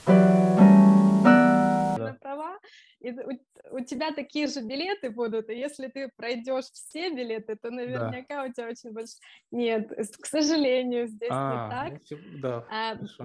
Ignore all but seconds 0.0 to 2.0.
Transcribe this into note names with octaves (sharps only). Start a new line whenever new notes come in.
E3 F#3 G4 B4 D5
G3 A3 C#4 A#4
B3 A#4 D5 F#5 E6 F#6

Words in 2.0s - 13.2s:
на Да-да-да. права, и у, у тебя такие же билеты будут, и если ты пройдешь все билеты, то Да. наверняка у тебя очень больше... Нет, к сожалению, здесь не А, так. ну да, А, хорошо.